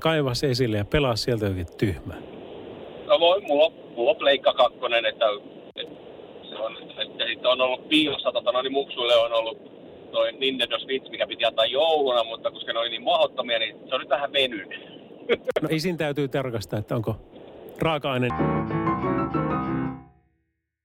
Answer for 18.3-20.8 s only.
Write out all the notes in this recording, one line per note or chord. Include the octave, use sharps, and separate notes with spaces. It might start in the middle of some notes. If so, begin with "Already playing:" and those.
Already playing: D#2 C6
D#3 F#3 A3 C#4
A2
E3 A3
C2 C6
C3 F#3 C#4 E4 C#6
D#2 E6
D#3 A3 C4 E6
C2 D#6
C3 E3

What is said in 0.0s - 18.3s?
kaiva se esille ja pelaa sieltä jokin tyhmä. No voi, mulla, mulla on pleikka kakkonen, että, että se on, että sitten on ollut piilossa, tota, niin muksuille on ollut toi Nintendo Switch, mikä piti antaa jouluna, mutta koska ne oli niin mahdottomia, niin se on nyt vähän venynyt. No ensin täytyy tarkastaa, että onko raaka-aine